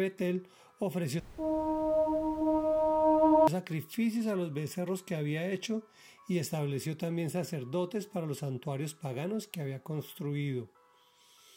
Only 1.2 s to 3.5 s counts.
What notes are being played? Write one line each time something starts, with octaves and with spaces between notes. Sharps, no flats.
D#4
D#4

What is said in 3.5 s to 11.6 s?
sacrificios a los becerros que había hecho y estableció también sacerdotes para los santuarios paganos que había construido.